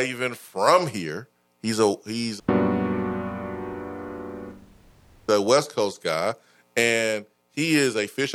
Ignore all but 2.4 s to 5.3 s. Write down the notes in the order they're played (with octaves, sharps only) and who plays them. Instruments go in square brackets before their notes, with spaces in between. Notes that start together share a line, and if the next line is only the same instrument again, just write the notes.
[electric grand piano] F#2 A#2 G3 B3 D4 F#4